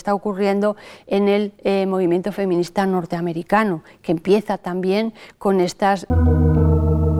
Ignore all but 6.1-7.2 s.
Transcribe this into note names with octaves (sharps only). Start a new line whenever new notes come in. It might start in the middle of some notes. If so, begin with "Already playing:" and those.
Already playing: E2 B3
D#3
E2 A3
D#3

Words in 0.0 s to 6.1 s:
está ocurriendo en el eh, movimiento feminista norteamericano, que empieza también con estas...